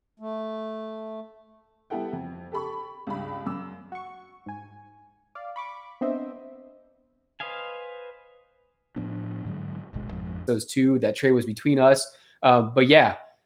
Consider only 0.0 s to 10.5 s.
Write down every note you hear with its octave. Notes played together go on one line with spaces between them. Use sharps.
A3
G3 B3 E4 A4 F#5 G5
F2
G4 A4 B5 C#6
C#2 G2 B5
F#2 E6
F#4 C#6
G#2 G#5
D5 F5
B5 C#6 D6
B3 C4 D4 C5 D#5 E5
B4 C5 D#5 F5 G#5
A2 F3 B3 D4
G#2 D3 F#3 G#3
D1 G#1 B2 G#3
G#1 F2 F3 G#3